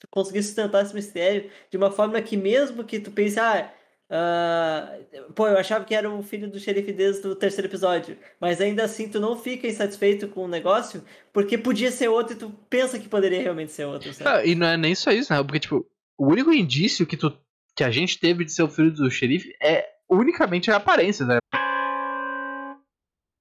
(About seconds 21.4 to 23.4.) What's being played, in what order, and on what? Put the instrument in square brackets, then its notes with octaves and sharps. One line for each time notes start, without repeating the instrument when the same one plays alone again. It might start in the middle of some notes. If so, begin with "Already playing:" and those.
[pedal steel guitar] C#4 B4 C5 D5 G#5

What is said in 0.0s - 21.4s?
conseguir sustentar esse mistério de uma forma que mesmo que tu pense, ah, ah, pô, eu achava que era o filho do xerife desde o terceiro episódio, mas ainda assim tu não fica insatisfeito com o negócio, porque podia ser outro e tu pensa que poderia realmente ser outro? Ah, e não é nem só isso, né? Porque, tipo, o único indício que, tu, que a gente teve de ser o filho do xerife é unicamente a aparência, né?